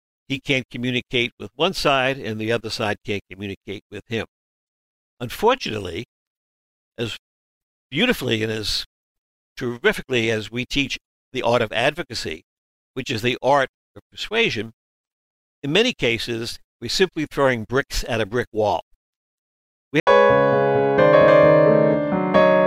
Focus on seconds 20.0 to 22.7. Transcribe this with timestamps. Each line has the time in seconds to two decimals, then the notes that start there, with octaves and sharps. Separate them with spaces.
20.07 G#3 B4 C#5
20.29 C#3
20.53 C#3
20.75 C#3
20.98 D#3 C5 D5
21.13 C#5 D#5
21.21 D#3
21.28 C5 D5
21.43 D#3
21.66 A3
21.89 D4
22.12 F#3
22.34 F#3 C#5 D#5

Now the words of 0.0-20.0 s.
he can't communicate with one side, and the other side can't communicate with him. Unfortunately, as beautifully and as terrifically as we teach the art of advocacy, which is the art of persuasion, in many cases, we're simply throwing bricks at a brick wall. We